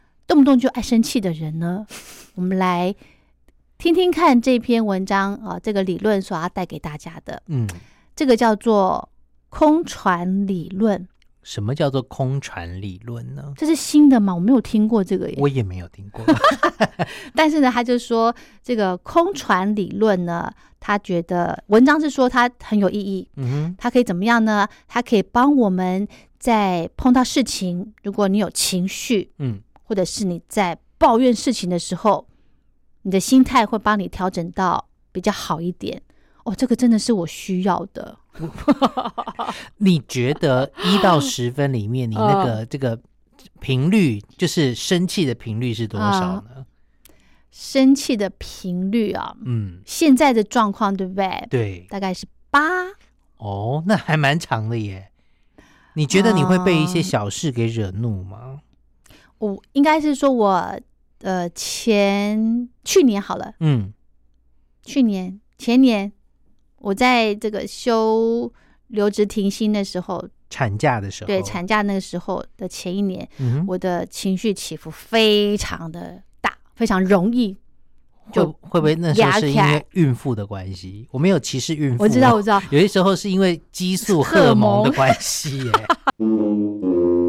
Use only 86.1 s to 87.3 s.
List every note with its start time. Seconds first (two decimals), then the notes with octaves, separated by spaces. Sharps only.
86.20 A2
86.37 G#2
86.82 F#2
86.89 F2